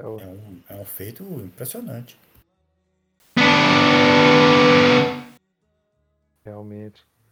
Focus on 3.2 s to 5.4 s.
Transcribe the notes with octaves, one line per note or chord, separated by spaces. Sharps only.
B3 D4